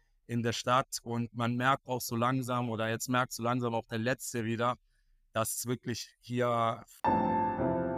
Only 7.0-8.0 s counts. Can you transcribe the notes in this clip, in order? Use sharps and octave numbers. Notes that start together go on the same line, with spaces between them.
A1 G2 F3 C4 A5
E2 C3 F3 C4 E4